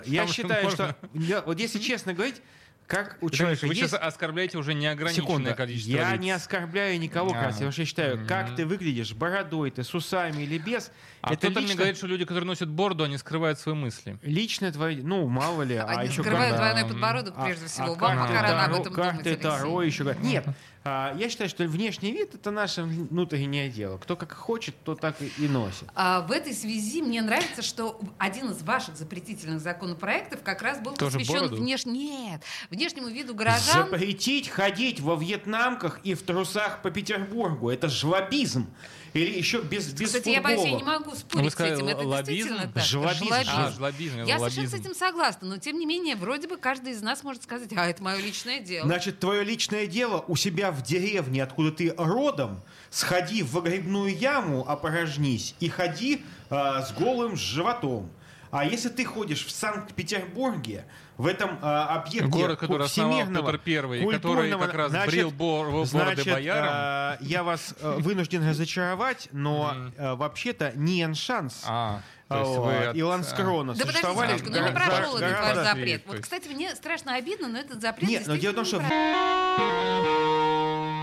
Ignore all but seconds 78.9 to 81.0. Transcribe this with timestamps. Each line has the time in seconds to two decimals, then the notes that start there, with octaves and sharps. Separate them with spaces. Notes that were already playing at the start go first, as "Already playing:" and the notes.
Already playing: D#4 F4
79.13 F#4
79.58 G#3 A#4
79.69 F3
79.81 F#3
80.04 D#3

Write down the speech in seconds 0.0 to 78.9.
Я считаю, что... вот если честно говорить, как у человека вы есть... сейчас оскорбляете уже неограниченное Секунду. количество Я лиц. не оскорбляю никого, А. Катя. Я считаю, как ты выглядишь, бородой ты, с усами или без, А это кто-то мне лично, говорит, что люди, которые носят бороду, они скрывают свои мысли. лично твои... Ну, мало ли. а Они еще скрывают когда- двойной подбородок, А- прежде а всего. Вам карты пока рано об Таро- этом думать, Карты. Таро еще говорят. Нет, а, я считаю, что внешний вид это наше внутреннее дело. Кто как хочет, то так и, носит. А, в этой связи мне нравится, что один из ваших запретительных законопроектов как раз был Тоже посвящен внеш... Нет, внешнему виду горожан. Запретить ходить во вьетнамках и в трусах по Петербургу. Это жлобизм. Или еще без, без Кстати, я боюсь, я не футбола. могу Ну, спорить вы с сказали, этим. Это лоббизм? действительно так. Жлобизм. А, жлобизм, Я совершенно с этим согласна, но тем не менее, вроде бы каждый из нас может сказать, а это мое личное дело. Значит, твое личное дело у себя в деревне, откуда ты родом, сходи в выгребную яму, опорожнись и ходи а, с голым животом. А если ты ходишь в Санкт-Петербурге, в этом а, объекте Город, который всемирного Петр Первый, который как раз значит, брил бор- бороды значит, боярам. а, я вас а, вынужден разочаровать, но а, вообще-то не шанс. А, То есть вы от- И Ланскрона Да существовали подождите, ну не прошел этот ваш запрет. Вот, кстати, мне страшно обидно, но этот запрет Нет, но дело в том, что в